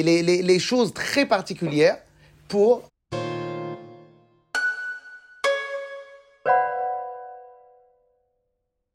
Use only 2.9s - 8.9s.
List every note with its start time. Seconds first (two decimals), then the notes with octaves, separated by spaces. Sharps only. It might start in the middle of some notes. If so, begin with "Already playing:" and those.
3.12 A#2 D#3 A3 F4 C5 C#5
4.55 F#6
5.44 C#5
6.46 B4 C5 D5 F5 F#5 B5